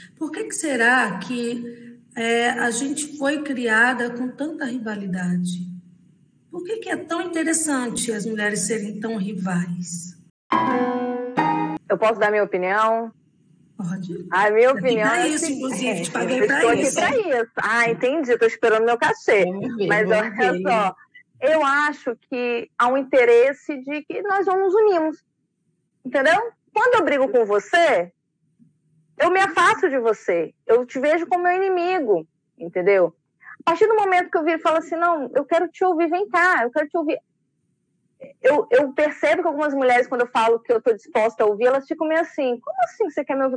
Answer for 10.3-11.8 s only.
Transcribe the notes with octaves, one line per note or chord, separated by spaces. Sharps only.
C2 A2 E4 C6
B3 C4
E2 D#4 G#4 A#5